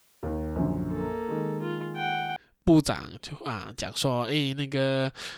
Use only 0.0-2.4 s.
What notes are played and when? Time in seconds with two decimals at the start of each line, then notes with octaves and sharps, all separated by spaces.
0.23 D#2 D#3
0.56 A#1 F#2 D3
0.91 A#3 A4
1.28 D#3 G#3
1.61 F4
1.96 F#5 G5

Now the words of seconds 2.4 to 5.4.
部长就啊讲说，哎，那个